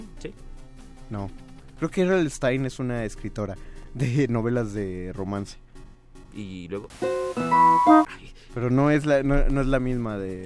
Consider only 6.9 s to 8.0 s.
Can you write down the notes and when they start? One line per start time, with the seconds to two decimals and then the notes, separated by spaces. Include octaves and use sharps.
7.02 F#4 C5
7.37 E3 B3 E6
7.51 B5 C#6
7.87 D#4 F5